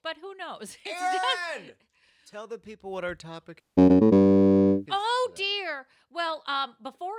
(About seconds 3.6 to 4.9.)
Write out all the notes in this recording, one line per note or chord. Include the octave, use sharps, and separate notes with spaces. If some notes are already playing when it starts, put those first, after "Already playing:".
F#2
F#2
A2
G2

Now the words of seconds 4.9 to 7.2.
is. Oh today. dear. Well, um, before